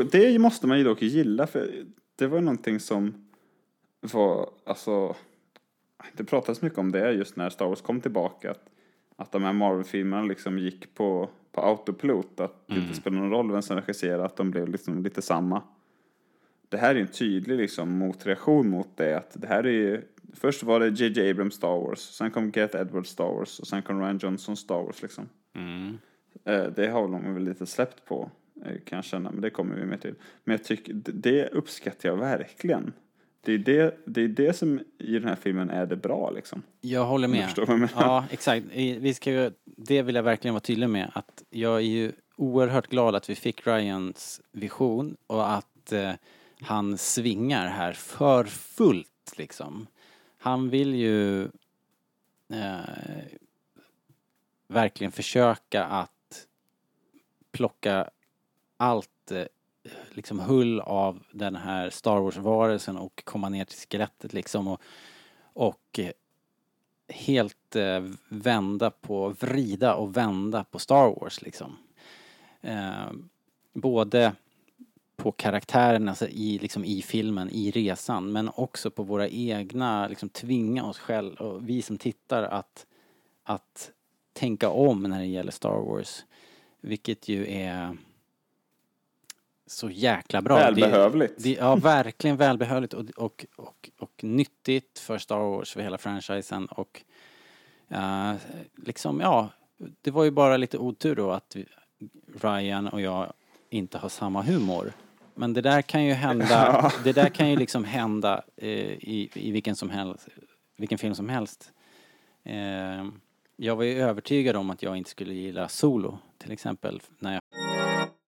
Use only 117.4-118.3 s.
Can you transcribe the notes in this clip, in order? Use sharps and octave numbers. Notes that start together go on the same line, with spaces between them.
E3 G3 C#4 A#4 A#6